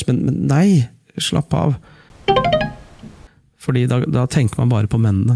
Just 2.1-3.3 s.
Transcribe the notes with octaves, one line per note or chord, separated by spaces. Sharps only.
G4
C5
F5
D#5
G#5